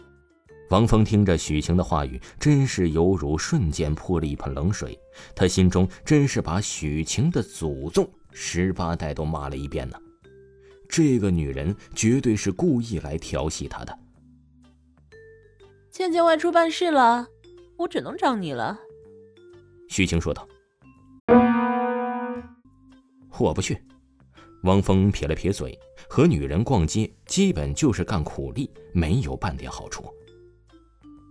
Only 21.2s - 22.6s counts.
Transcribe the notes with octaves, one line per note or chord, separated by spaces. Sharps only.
A#3 B3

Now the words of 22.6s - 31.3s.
我不去。王峰撇了撇嘴，和女人逛街基本就是干苦力，没有半点好处。